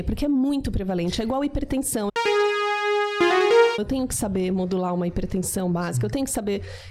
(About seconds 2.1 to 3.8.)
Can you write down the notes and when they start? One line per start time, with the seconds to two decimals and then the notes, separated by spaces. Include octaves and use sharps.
2.16 A#4
2.25 G#4
3.21 F4
3.30 F#4
3.40 G#4
3.51 A#4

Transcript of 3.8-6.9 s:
Eu tenho que saber modular uma hipertensão básica. Eu tenho que saber